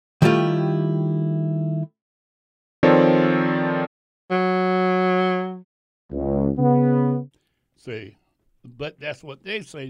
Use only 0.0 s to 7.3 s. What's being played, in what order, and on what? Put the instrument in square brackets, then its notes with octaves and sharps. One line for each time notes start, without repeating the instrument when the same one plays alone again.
[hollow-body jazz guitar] D#3 G3 A3 E4 F4 G4
[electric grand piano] D#3 F3 C4 A4 C#5 D5
[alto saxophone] F#3
[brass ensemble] C#2
C#3 B3